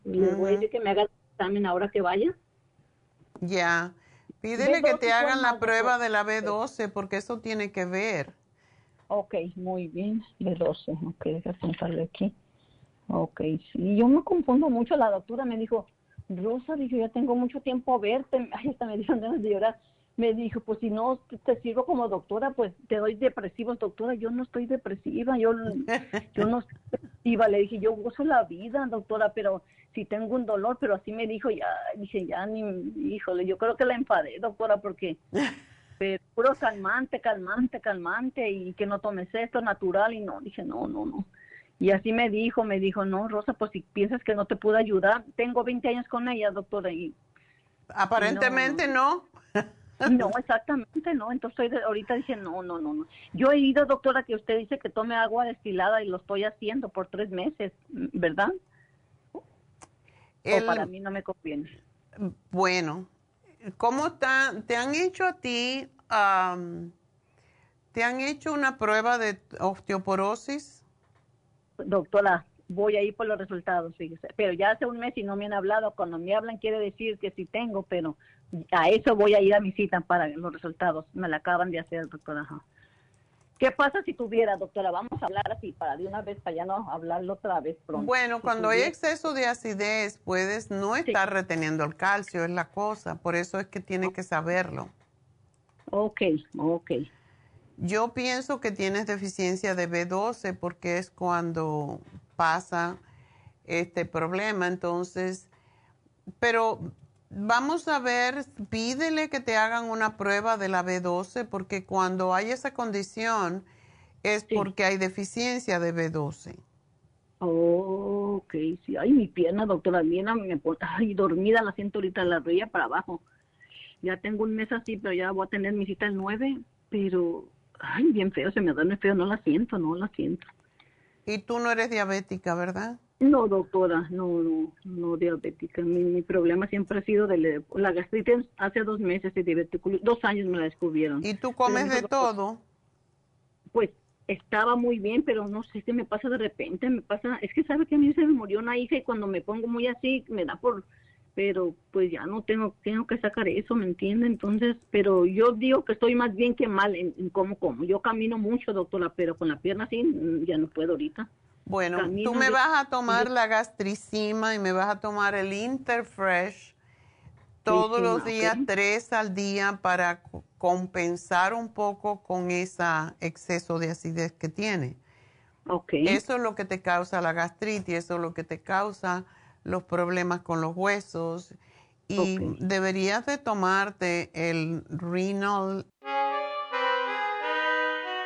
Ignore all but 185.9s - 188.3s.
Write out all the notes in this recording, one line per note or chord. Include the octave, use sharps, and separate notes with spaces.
C#4 G#4
D5
C4 B4
G#4
D#4 B4
F#4